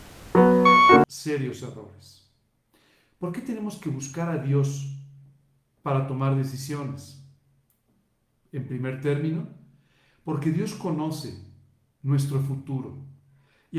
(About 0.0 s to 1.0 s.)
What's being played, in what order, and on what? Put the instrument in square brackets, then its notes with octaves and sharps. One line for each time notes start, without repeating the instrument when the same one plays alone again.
[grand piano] F#3 B3
[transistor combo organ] C#6
[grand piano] D3 A#3 F#4